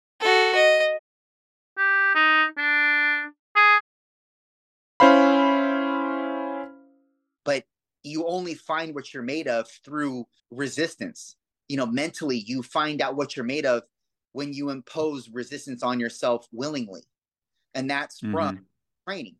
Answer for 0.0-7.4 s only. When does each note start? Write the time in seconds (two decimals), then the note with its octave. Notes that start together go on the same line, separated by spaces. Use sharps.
0.20 F#4 A4
0.55 D#5
1.78 G4
2.15 D#4
2.58 D4
3.56 G#4
5.00 C#4 E4 C5 F5 B5